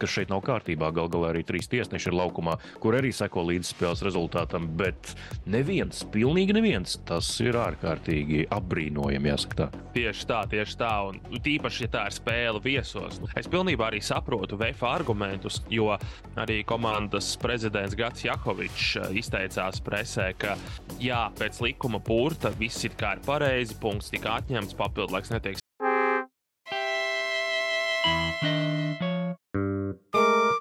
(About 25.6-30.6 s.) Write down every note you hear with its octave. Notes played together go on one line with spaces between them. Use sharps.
C4 G4 G#4
G4 E5 C6
E2 E4 B5
D#3 D4 D#5
F3 C#5
G2
G#3 A3 A#4 D6